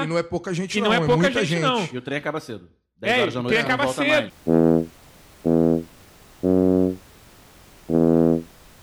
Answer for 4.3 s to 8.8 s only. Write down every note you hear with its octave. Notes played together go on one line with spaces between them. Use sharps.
E2
E2
F#2
E2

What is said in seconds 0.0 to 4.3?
E não é pouca gente, E não, não é pouca muita gente, não. E o trem acaba cedo. 10 É, horas da noite porque acaba cedo, mais.